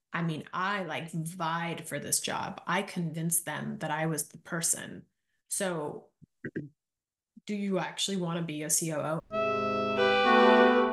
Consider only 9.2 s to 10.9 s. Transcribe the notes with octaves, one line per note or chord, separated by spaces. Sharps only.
G#2 C3 G#3 E5
G4 B4
A3 B3 F#4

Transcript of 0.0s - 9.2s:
I mean, I like vied for this job. I convinced them that I was the person. So, do you actually want to be a COO?